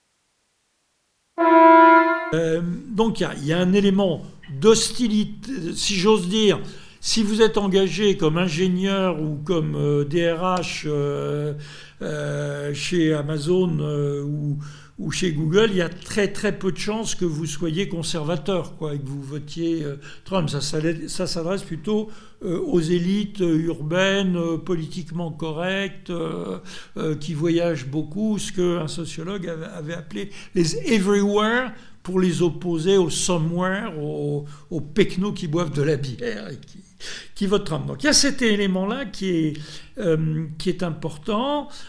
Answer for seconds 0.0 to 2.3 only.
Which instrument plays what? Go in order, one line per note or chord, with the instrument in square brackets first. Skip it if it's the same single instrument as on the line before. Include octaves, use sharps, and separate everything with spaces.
[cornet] E4 [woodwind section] F4